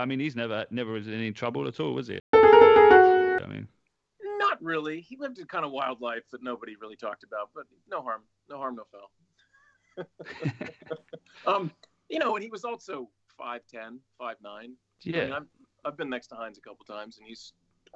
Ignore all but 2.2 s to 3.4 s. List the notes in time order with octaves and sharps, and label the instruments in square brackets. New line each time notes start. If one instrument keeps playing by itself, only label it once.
[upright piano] A4
G#4
A#4
A4
G#4
F#4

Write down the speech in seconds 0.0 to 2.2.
I mean, he's never never was in any trouble at all, was he?